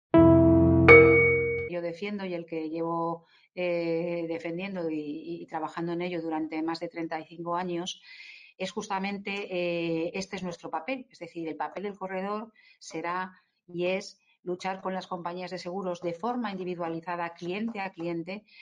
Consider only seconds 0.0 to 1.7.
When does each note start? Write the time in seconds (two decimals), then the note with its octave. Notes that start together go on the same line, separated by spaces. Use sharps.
0.14 C2 F2 E4
0.88 A#4 C#7